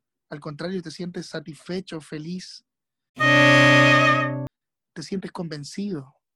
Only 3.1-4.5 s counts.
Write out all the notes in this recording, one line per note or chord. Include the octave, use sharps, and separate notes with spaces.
C3 D4 C#5 D#5